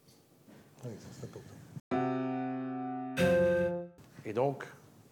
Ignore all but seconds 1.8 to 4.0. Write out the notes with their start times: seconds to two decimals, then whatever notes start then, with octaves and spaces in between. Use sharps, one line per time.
1.91 C3 F#4
3.18 C#2 F#2 F3 F#3 C5